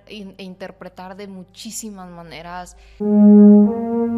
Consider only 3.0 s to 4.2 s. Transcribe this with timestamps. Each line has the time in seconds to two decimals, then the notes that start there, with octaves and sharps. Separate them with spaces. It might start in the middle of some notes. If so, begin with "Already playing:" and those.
Already playing: G#3
3.70 A#3